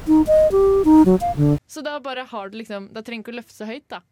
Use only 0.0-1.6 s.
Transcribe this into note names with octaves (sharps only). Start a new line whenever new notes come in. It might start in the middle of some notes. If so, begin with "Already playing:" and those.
D#4
D#5
G4
D#4
F#3
F5
D3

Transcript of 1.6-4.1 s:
Så da bare har du liksom Da trenger du ikke å løfte så høyt da